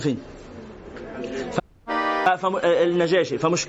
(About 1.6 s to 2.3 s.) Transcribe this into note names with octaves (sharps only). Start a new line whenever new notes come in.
A#3 D#4 G4 B4 D5